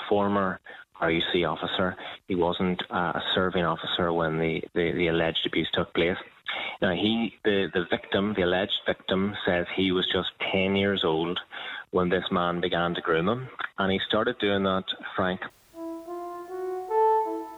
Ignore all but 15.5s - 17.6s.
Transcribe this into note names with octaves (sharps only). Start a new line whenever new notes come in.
E4
F4
F#4
A4
E4